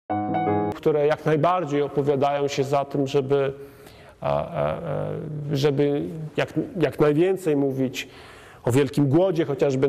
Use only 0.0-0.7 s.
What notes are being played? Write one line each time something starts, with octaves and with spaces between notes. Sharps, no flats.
G#2 F#5
E3
F#5
G#2 G#4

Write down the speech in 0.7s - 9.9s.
które jak najbardziej opowiadają się za tym, żeby, żeby jak, jak najwięcej mówić o wielkim głodzie, chociażby